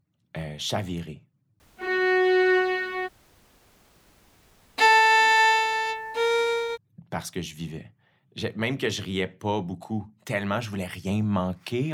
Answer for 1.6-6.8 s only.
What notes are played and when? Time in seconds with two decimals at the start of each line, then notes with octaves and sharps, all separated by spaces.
1.82 F#4
4.78 A4
6.15 A#4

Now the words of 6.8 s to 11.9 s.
parce que je vivais. Même que je riais pas beaucoup, tellement je voulais rien manquer.